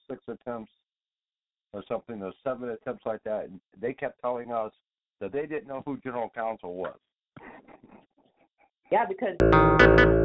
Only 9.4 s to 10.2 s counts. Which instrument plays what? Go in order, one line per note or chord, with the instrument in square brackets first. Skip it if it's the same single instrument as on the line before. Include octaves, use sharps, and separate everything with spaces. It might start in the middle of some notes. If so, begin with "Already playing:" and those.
Already playing: [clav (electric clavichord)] A1
D#3
A1 B3
B3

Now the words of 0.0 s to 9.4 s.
six attempts, or something, or seven attempts like that, and they kept telling us that they didn't know who general counsel was. Yeah, because